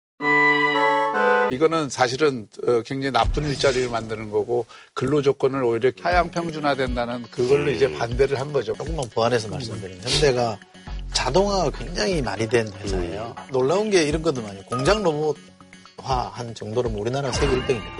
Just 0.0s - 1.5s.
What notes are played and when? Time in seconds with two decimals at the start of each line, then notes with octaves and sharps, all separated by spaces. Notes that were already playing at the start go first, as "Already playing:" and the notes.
0.21 D3 B5
0.74 A4 C#5
1.14 G#3 A4 B4 C5 F#5